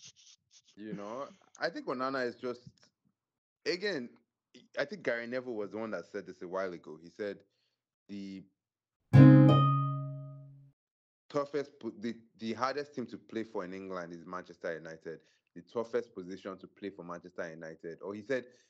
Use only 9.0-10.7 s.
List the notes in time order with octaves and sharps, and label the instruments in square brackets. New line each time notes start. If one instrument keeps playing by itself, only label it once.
[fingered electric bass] C#3 [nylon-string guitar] G#3 C4 D#4
[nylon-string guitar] D#5